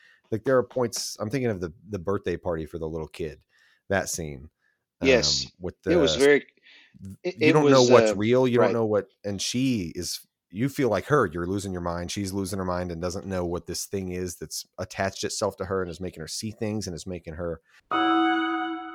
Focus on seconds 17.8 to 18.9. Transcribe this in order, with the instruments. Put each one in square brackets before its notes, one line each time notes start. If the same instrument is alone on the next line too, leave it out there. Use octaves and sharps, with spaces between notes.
[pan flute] E4 [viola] F#5 [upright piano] D#6 E6